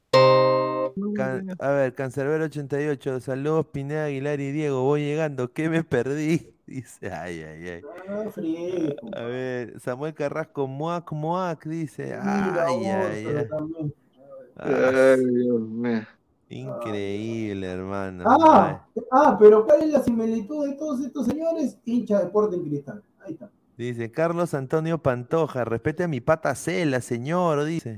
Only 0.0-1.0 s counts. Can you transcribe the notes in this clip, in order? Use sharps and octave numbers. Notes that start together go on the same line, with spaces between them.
C3 D#4 C5